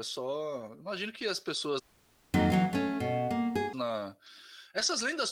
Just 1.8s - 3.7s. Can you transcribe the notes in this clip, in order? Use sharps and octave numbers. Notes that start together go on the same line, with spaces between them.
F2 D#3 F#3 A#3 C4 D#4
E3 F#3 F5
A3 C#4
B2
A#3
G#4